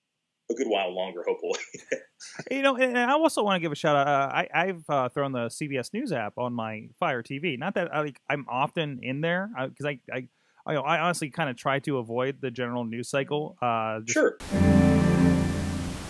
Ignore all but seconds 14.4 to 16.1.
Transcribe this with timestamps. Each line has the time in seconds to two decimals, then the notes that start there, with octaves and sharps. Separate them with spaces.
14.51 F2 G#2 D3 G3 C4 D5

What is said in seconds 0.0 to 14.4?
a good while longer, hopefully. You know, and I also want to give a shout out. Uh, I, I've uh, thrown the CBS News app on my Fire TV. Not that I, like, I'm often in there because I, I, I, I honestly kind of try to avoid the general news cycle, uh, just, Sure.